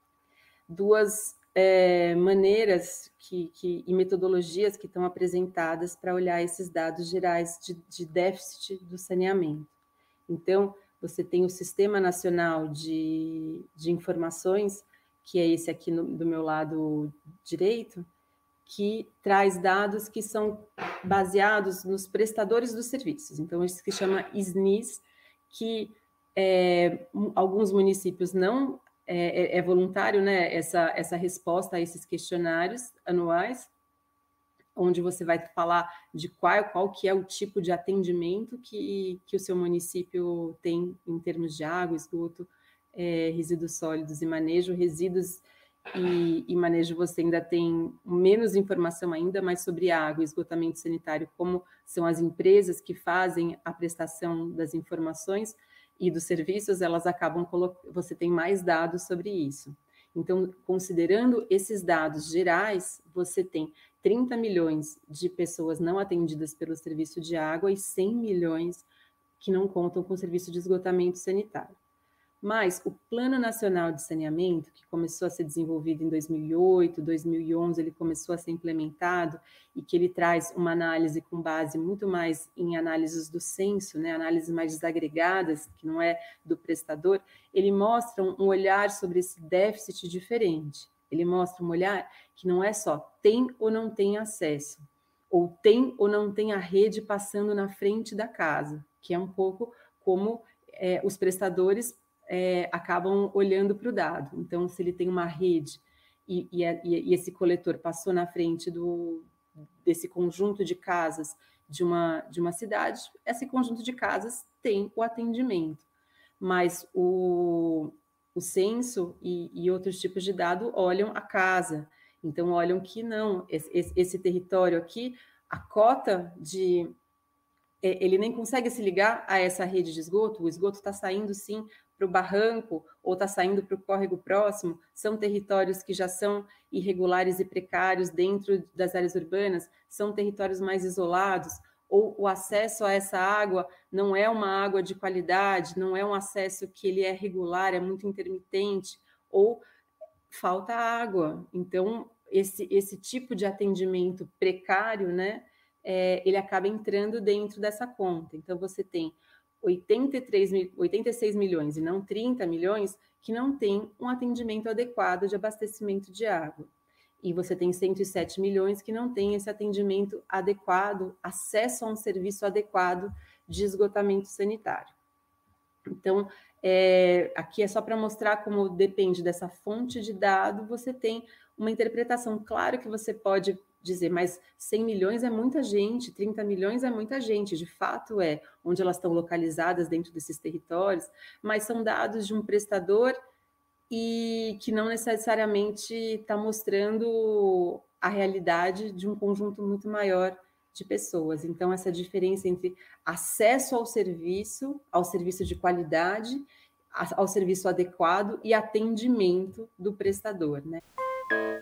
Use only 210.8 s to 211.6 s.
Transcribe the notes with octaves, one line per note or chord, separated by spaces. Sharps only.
C5 C6
A2 D#5 G#6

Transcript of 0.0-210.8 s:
duas é, maneiras que, que, e metodologias que estão apresentadas para olhar esses dados gerais de, de, déficit do saneamento. Então, você tem o Sistema Nacional de, de Informações, que é esse aqui no, do meu lado direito, que traz dados que são baseados nos prestadores dos serviços. Então, isso que chama SNIS, que é, alguns municípios não é, é, é, voluntário, né, essa, essa resposta a esses questionários anuais, onde você vai falar de qual, qual que é o tipo de atendimento que, que o seu município tem em termos de água, esgoto, é, resíduos sólidos e manejo, resíduos e, e, manejo você ainda tem menos informação ainda, mas sobre água, esgotamento sanitário, como são as empresas que fazem a prestação das informações e dos serviços, elas acabam você tem mais dados sobre isso. Então, considerando esses dados gerais, você tem 30 milhões de pessoas não atendidas pelo serviço de água e 100 milhões que não contam com o serviço de esgotamento sanitário. Mas o Plano Nacional de Saneamento, que começou a ser desenvolvido em 2008, 2011, ele começou a ser implementado e que ele traz uma análise com base muito mais em análises do censo, né, análises mais desagregadas, que não é do prestador, ele mostra um olhar sobre esse déficit diferente. Ele mostra um olhar que não é só tem ou não tem acesso, ou tem ou não tem a rede passando na frente da casa, que é um pouco como é, os prestadores é, acabam olhando para o dado. Então, se ele tem uma rede e, e, e, esse coletor passou na frente do, desse conjunto de casas de uma, de uma cidade, esse conjunto de casas tem o atendimento. Mas o, o censo e, e outros tipos de dado olham a casa. Então, olham que não, esse, esse território aqui, a cota de é, ele nem consegue se ligar a essa rede de esgoto, o esgoto está saindo sim para o barranco ou está saindo para o córrego próximo, são territórios que já são irregulares e precários dentro das áreas urbanas, são territórios mais isolados, ou o acesso a essa água não é uma água de qualidade, não é um acesso que ele é regular, é muito intermitente, ou falta água. Então, esse, esse tipo de atendimento precário, né, é, ele acaba entrando dentro dessa conta. Então, você tem 83, 86 milhões e não 30 milhões que não tem um atendimento adequado de abastecimento de água. E você tem 107 milhões que não tem esse atendimento adequado, acesso a um serviço adequado de esgotamento sanitário. Então, é, aqui é só para mostrar como depende dessa fonte de dado, você tem uma interpretação. Claro que você pode dizer, mas 100 milhões é muita gente, 30 milhões é muita gente, de fato é, onde elas estão localizadas dentro desses territórios, mas são dados de um prestador e que não necessariamente está mostrando a realidade de um conjunto muito maior de pessoas. Então, essa diferença entre acesso ao serviço, ao serviço de qualidade, ao serviço adequado e atendimento do prestador, né?